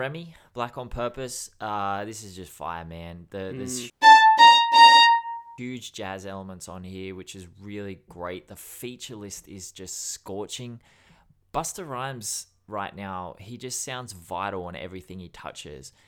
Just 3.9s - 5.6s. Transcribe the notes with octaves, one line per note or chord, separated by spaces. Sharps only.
A5
A#5
A#5